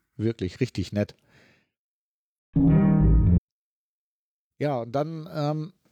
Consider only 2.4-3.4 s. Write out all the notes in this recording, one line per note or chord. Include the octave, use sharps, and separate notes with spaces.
D1 D#3 C#4
D#3 G3
A1 F#2
F2 G#2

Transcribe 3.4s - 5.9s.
Ja, und dann ähm,